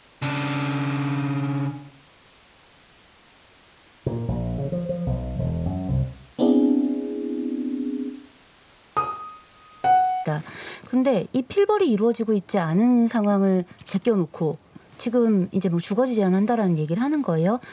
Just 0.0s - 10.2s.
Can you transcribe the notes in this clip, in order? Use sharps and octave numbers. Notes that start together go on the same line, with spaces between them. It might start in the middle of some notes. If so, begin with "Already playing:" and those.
C#3 D4
A#2
A#1
C#3
F3
F3
B1
E1
F#2
C2
B3 C4 D4 E4 G#4
D#6
F#5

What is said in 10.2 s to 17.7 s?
네. 근데 이 필벌이 이루어지고 있지 않은 상황을 제껴놓고 지금 이제 뭐 주거지 제한한다라는 얘기를 하는 거예요.